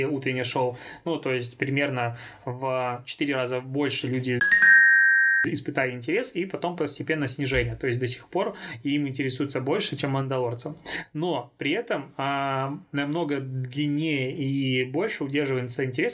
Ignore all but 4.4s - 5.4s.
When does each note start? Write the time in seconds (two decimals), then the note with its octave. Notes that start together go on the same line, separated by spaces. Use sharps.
4.41 G#6
4.52 A#6
4.62 G6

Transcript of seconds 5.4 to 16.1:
испытали интерес, и потом постепенно снижение. То есть до сих пор им интересуется больше, чем мандалорцам. Но при этом а, намного длиннее и больше удерживается интерес